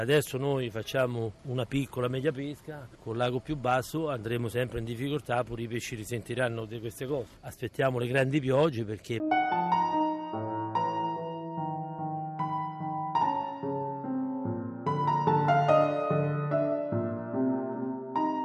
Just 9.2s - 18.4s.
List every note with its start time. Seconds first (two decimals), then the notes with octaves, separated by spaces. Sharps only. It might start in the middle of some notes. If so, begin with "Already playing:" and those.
Already playing: D#4
9.31 F#5
9.51 F3 A5
9.72 A#5
9.92 D#4
10.33 A2
10.75 E3 A#5
11.16 E3
11.57 D#3
11.98 D#3
12.39 D#3 B5
12.80 D#3
13.15 A#5
13.21 C#4 A5
13.63 C#3
14.04 C4
14.45 A#2
14.86 D3 B5
15.07 A#5
15.27 D3 A5
15.48 F5
15.68 D4 D#5
16.10 D3
16.51 D4 E5
16.92 A#2
17.33 C3
17.74 C3
18.15 D#4 A#5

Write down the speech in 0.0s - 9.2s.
adesso noi facciamo una piccola media pesca, con il lago più basso andremo sempre in difficoltà, pure i pesci risentiranno di queste cose. Aspettiamo le grandi piogge perché